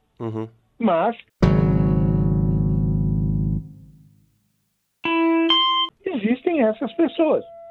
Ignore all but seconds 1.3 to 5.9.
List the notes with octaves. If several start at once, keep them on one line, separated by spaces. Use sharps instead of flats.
G#1 C#3 F#3
E4
C6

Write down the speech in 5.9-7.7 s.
existem essas pessoas.